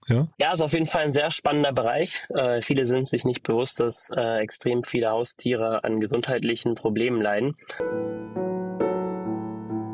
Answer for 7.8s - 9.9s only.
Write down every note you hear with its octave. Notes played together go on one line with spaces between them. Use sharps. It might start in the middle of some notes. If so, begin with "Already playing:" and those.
Already playing: F#3 A4 B4
A2
F#3
F#3 A4
A2
A2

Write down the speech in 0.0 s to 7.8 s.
Ja, ja ist auf jeden Fall ein sehr spannender Bereich. Äh, viele sind sich nicht bewusst, dass äh, extrem viele Haustiere an gesundheitlichen Problemen leiden.